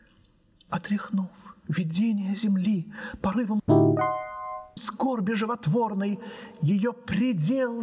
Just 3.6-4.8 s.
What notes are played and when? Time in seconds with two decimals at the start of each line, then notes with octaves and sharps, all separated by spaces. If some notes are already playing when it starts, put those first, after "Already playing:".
3.68 A2 D3 D#4 E4 F#4 G4
3.97 D#5 F#5 C6